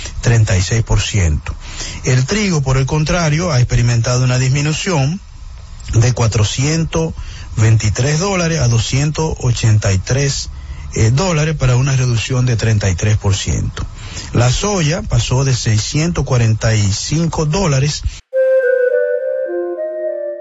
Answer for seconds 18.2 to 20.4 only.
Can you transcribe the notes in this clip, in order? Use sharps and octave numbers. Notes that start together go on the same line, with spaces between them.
C5
B4
D5
C5
F4
D#5
D5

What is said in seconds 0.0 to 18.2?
36%. El trigo, por el contrario, ha experimentado una disminución de 423 dólares a 283 eh, dólares para una reducción de 33%. La soya pasó de 645 dólares